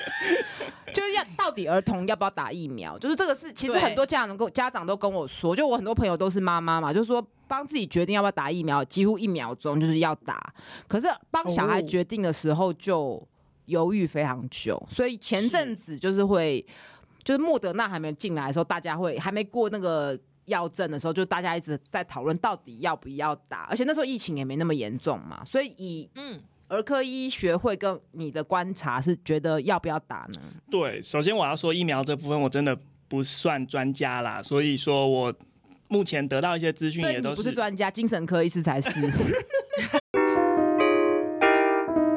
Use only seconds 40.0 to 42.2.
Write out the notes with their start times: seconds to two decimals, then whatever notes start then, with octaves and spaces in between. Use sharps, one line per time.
40.14 D#4 F#4 G4 B4
40.35 F4
40.57 D#4
40.79 F4 G#4 C#5
41.41 E4 G4 A#4 D#5 G5
41.88 E4
41.96 D#4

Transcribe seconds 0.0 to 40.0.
就是要到底儿童要不要打疫苗？就是这个是，其实很多家长能够家长都跟我说，就我很多朋友都是妈妈嘛，就是说帮自己决定要不要打疫苗，几乎一秒钟就是要打。可是帮小孩决定的时候就犹豫非常久，所以前阵子就是会，就是莫德纳还没进来的时候，大家会还没过那个药证的时候，就大家一直在讨论到底要不要打，而且那时候疫情也没那么严重嘛，所以以嗯。儿科医学会跟你的观察是觉得要不要打呢？对，首先我要说疫苗这部分我真的不算专家啦，所以说我目前得到一些资讯也都是。不是专家，精神科医师才是。